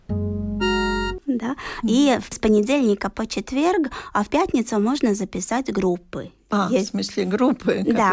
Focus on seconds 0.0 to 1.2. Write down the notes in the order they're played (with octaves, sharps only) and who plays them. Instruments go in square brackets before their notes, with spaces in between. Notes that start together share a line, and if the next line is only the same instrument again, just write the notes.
[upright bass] F#1 [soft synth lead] G#3
[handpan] F#4 [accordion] A#5 F6